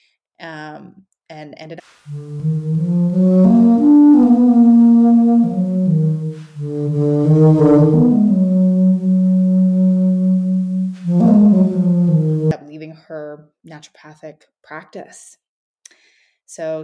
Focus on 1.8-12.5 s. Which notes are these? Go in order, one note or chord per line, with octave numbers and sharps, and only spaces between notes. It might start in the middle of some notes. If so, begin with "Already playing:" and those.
D3
D#3
F3
F#3
A#3
D4
B3
A#3
B3
A#3
F3
F#3
D#3
D3
D3
D#3
D3
D#3
B3
G#3
F#3
F#3
F3
A#3
G#3
F#3
F#3
F3
D#3